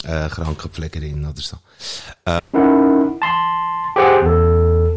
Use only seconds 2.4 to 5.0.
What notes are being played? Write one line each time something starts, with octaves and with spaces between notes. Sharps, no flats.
C#4 D#4 E4 A#4 F#5
A5 C6
G4 G#4 C5 F#5
E2 A4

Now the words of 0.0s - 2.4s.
äh, Krankenpflegerin oder so. Ähm,